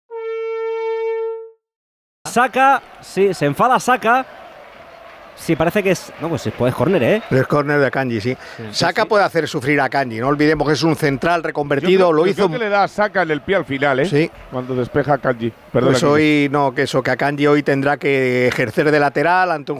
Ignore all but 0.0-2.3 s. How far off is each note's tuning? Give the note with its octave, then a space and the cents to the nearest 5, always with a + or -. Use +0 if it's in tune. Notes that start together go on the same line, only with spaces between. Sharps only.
A4 +40